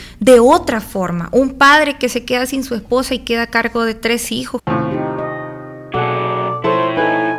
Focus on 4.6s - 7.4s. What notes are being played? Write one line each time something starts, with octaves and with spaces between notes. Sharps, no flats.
D#2 A2 C3 F4 C5
D#4 G4
D#5
B2 F#3 G#4 A4 D5 F#5
F3 E4 A4 C5 C#5
D#4 A4 B4 G#5